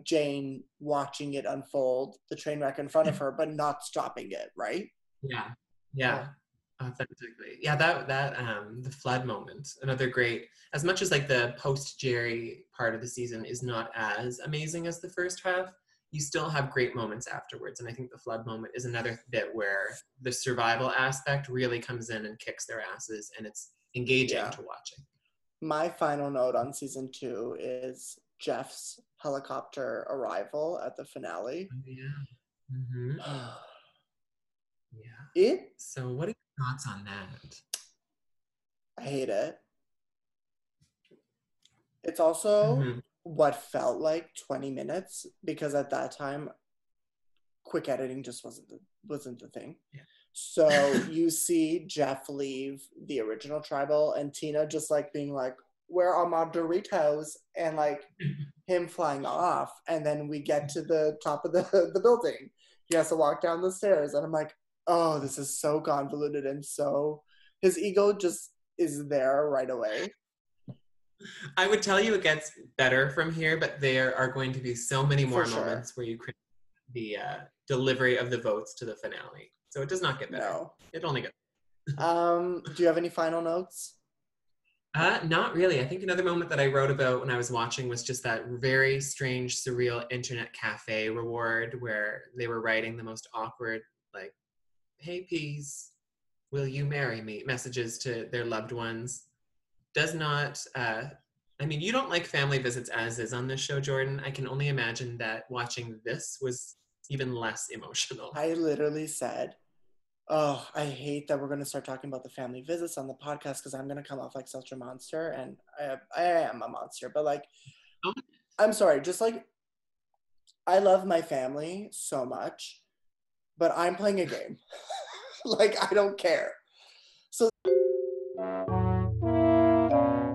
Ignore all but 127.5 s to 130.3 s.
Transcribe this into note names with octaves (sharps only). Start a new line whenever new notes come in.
F#4 G4 C5
F#2 E5
E2 A2 F#3
A#3 E4
B2 C#4 D5 D#5 F5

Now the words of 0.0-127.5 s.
Jane watching it unfold, the train wreck in front of her, but not stopping it. Right? Yeah, yeah, authentically. Yeah, that that um the flood moment, another great. As much as like the post Jerri part of the season is not as amazing as the first half, you still have great moments afterwards. And I think the flood moment is another bit where the survival aspect really comes in and kicks their asses, and it's engaging Yeah. to watching. My final note on season two is Jeff's helicopter arrival at the finale. Yeah. hmm Yeah. It, So, what are your thoughts on that? I hate it. It's also Mhm. What felt like 20 minutes because at that time quick editing just wasn't the, wasn't the thing. Yeah. So you see Jeff leave the original tribal and Tina just like being like, Where are my Doritos? And like him flying off. And then we get to the top of the, the building. He has to walk down the stairs. And I'm like, Oh, this is so convoluted and so his ego just is there right away. I would tell you it gets better from here, but there are going to be so many more sure. moments where you credit the uh, delivery of the votes to the finale. So it does not get better. No. It only gets. Um, do you have any final notes? Uh, not really. I think another moment that I wrote about when I was watching was just that very strange, surreal internet cafe reward where they were writing the most awkward, like, hey, peas, will you marry me? messages to their loved ones. Does not, uh, I mean, you don't like family visits as is on this show, Jordan. I can only imagine that watching this was even less emotional. I literally said, Oh, I hate that we're going to start talking about the family visits on the podcast because I'm going to come off like such a monster. And I, I am a monster, but like, Oh. I'm sorry, just like, I love my family so much, but I'm playing a game. like, I don't care. So